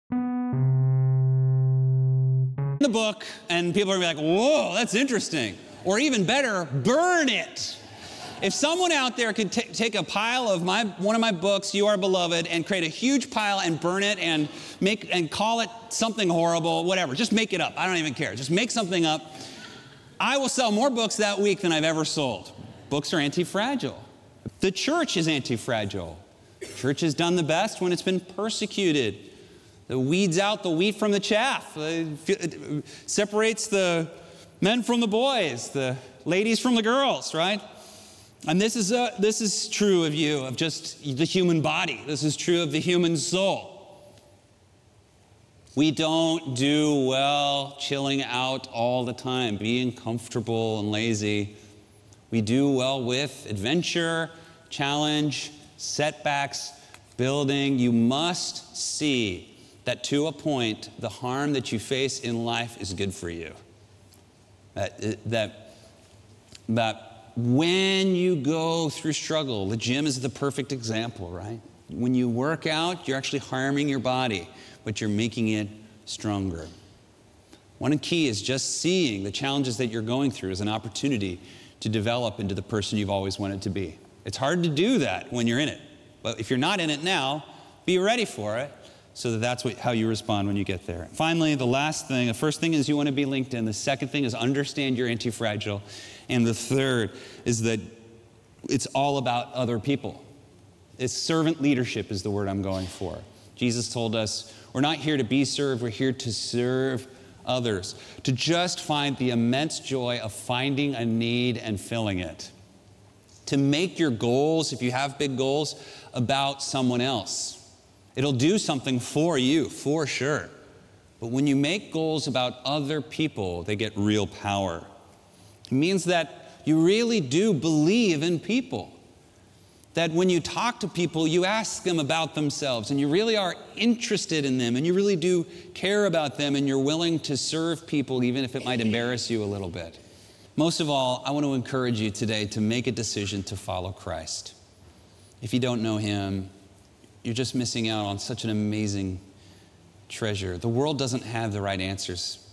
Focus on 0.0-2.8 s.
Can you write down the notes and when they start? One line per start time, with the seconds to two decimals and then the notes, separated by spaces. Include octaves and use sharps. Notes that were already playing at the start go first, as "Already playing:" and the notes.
0.12 B3
0.53 C3
2.58 C#3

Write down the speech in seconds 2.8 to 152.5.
the book, and people are gonna be like, whoa, that's interesting. Or even better, burn it. If someone out there could t- take a pile of my one of my books, You Are Beloved, and create a huge pile and burn it and make and call it something horrible, whatever, just make it up. I don't even care. Just make something up. I will sell more books that week than I've ever sold. Books are anti-fragile. The church is anti-fragile. Church has done the best when it's been persecuted. It weeds out the wheat from the chaff. It separates the men from the boys, the ladies from the girls, right? And this is, a, this is true of you, of just the human body. This is true of the human soul. We don't do well chilling out all the time, being comfortable and lazy. We do well with adventure, challenge, setbacks, building. You must see that to a point, the harm that you face in life is good for you. That, that, that when you go through struggle, the gym is the perfect example, right? When you work out, you're actually harming your body, but you're making it stronger. One key is just seeing the challenges that you're going through as an opportunity to develop into the person you've always wanted to be. It's hard to do that when you're in it. But if you're not in it now, be ready for it so that that's what, how you respond when you get there. Finally, the last thing the first thing is you want to be linked in, The second thing is understand you're anti fragile. And the third is that it's all about other people. It's servant leadership, is the word I'm going for. Jesus told us we're not here to be served, we're here to serve others, to just find the immense joy of finding a need and filling it. To make your goals, if you have big goals, about someone else It'll do something for you, for sure. But when you make goals about other people, they get real power. It means that you really do believe in people. That when you talk to people, you ask them about themselves and you really are interested in them and you really do care about them and you're willing to serve people even if it might embarrass you a little bit. Most of all, I want to encourage you today to make a decision to follow Christ. If you don't know Him, you're just missing out on such an amazing treasure. The world doesn't have the right answers,